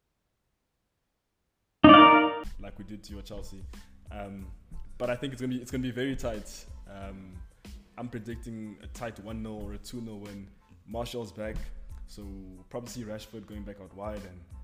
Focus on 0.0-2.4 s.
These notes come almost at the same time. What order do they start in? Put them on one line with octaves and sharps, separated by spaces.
D#4 D5 F5 A#4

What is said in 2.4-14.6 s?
like we did to your Chelsea. Um, but I think it's gonna be it's gonna be very tight. Um, I'm predicting a tight 1 0 or a 2 0 win. Martial's back, so we'll probably see Rashford going back out wide and